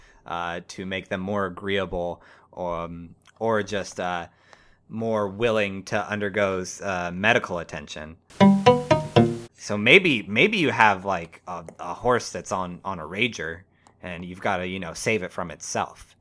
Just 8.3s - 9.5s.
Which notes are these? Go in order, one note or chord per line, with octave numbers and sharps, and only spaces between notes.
G3
B3
D#4
A#2